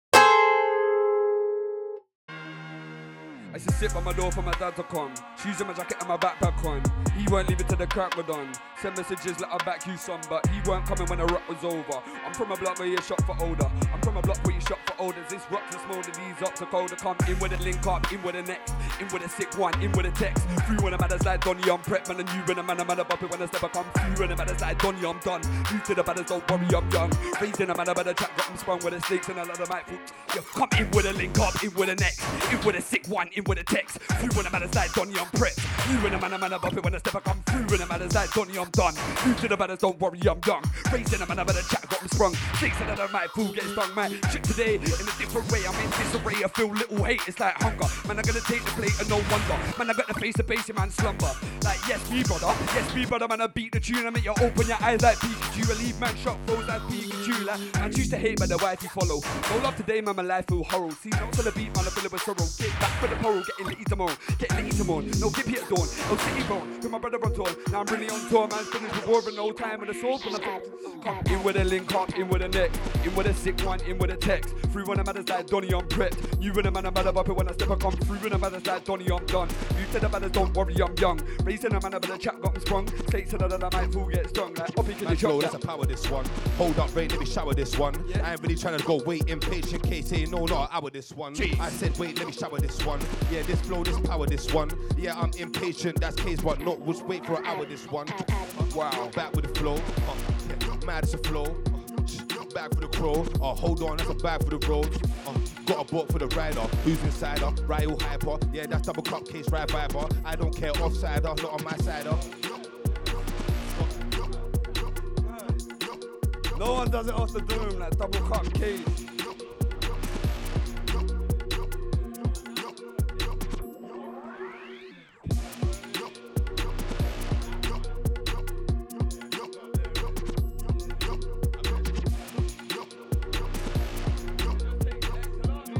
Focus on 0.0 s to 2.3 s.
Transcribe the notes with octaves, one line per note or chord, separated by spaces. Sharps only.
G#4 A4 C5